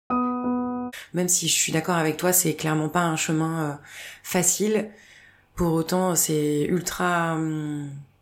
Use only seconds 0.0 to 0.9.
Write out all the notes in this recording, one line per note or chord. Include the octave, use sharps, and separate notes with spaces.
B3 D#6
B3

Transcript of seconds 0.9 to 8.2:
même si je suis d'accord avec toi, c'est clairement pas un chemin facile. Pour autant, c'est ultra hum,